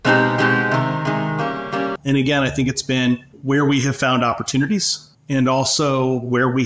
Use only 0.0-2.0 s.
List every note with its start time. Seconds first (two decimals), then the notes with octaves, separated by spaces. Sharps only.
0.05 B2 G#3 C4 D#4 G4
0.38 B2 G#3 C4 D#4 G4
0.71 C3 D#3 G#3
1.05 C3 D#3 G#3
1.39 G3 A#3 C#4
1.73 G3 A#3 C#4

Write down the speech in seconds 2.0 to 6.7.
And again, I think it's been where we have found opportunities and also where we